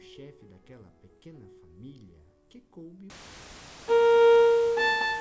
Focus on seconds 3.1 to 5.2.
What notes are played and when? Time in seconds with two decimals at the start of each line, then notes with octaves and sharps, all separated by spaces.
3.88 A#4
4.78 A5